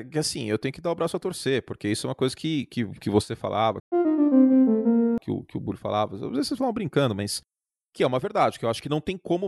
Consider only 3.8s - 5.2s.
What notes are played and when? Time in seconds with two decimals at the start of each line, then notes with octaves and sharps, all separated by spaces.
3.92 F4
4.05 D#4
4.18 D4
4.32 C4
4.50 C4
4.67 A3
4.85 A#3